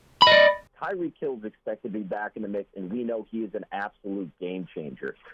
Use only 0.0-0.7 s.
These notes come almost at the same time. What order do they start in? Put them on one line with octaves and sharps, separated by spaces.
B5 D#5 D5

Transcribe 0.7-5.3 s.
Tyreek Hill is expected to be back in the mix, and we know he is an absolute game changer.